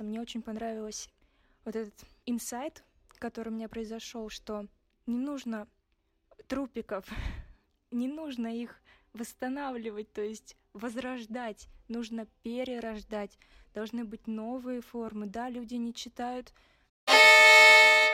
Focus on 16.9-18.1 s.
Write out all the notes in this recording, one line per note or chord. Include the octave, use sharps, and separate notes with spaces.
A4 D#5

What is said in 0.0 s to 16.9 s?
Мне очень понравилось вот этот инсайт, который у меня произошел, что не нужно трупиков, не нужно их восстанавливать, то есть возрождать, нужно перерождать. Должны быть новые формы. Да, люди не читают